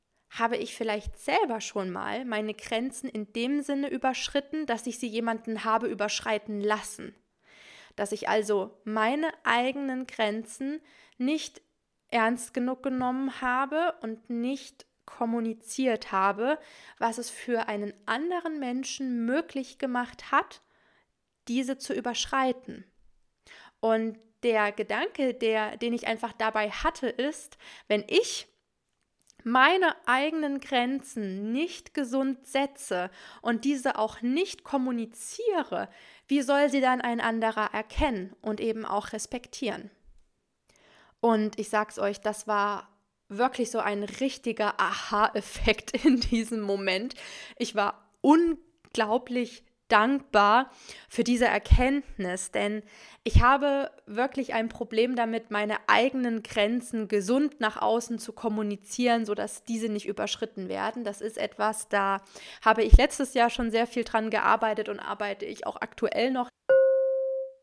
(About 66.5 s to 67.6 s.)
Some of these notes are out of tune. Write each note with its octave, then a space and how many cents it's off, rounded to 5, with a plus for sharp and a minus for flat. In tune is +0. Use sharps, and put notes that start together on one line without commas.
C5 +25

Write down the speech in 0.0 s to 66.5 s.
habe ich vielleicht selber schon mal meine Grenzen in dem Sinne überschritten, dass ich sie jemanden habe überschreiten lassen. Dass ich also meine eigenen Grenzen nicht ernst genug genommen habe und nicht kommuniziert habe, was es für einen anderen Menschen möglich gemacht hat, diese zu überschreiten. Und der Gedanke, der, den ich einfach dabei hatte, ist, wenn ich meine eigenen Grenzen nicht gesund setze und diese auch nicht kommuniziere, wie soll sie dann ein anderer erkennen und eben auch respektieren? Und ich sag's euch, das war wirklich so ein richtiger Aha-Effekt in diesem Moment. Ich war unglaublich dankbar für diese Erkenntnis, denn ich habe wirklich ein Problem damit, meine eigenen Grenzen gesund nach außen zu kommunizieren, sodass diese nicht überschritten werden. Das ist etwas, da habe ich letztes Jahr schon sehr viel dran gearbeitet und arbeite ich auch aktuell noch